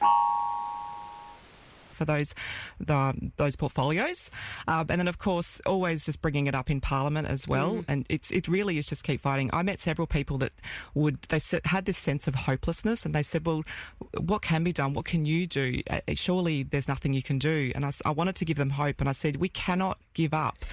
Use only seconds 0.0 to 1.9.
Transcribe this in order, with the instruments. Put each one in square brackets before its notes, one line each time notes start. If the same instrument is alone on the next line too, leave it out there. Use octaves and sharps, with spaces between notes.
[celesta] G#5 A#5 C#6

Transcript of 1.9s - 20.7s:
for those the, those portfolios. Um, and then, of course, always just bringing it up in Parliament as well. Mm. And it's it really is just keep fighting. I met several people that would they had this sense of hopelessness, and they said, "Well, what can be done? What can you do? Uh, surely there's nothing you can do." And I, I wanted to give them hope, and I said, "We cannot give up.